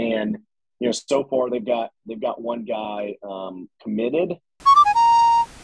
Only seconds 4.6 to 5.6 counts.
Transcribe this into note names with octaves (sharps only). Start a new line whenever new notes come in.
C#6
D6
G#5
A#5